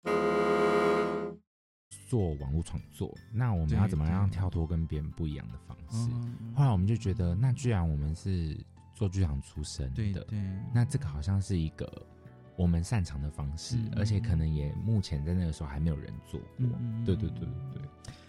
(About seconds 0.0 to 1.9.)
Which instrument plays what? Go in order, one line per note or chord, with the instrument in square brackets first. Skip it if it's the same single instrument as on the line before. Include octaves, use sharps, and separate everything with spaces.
[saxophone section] E2 F3 G#3